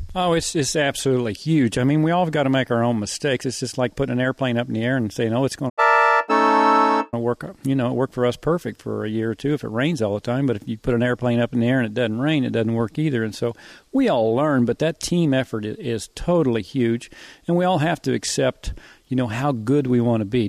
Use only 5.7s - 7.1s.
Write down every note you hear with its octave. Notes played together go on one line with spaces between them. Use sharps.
A#4 D5 E5 A5
A3 C#4 D#4 A4 E6